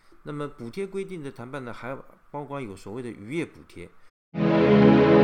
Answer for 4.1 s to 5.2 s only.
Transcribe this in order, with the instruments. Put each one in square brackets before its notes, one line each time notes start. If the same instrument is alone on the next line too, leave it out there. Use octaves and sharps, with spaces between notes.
[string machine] E2 C#3 E3 G#3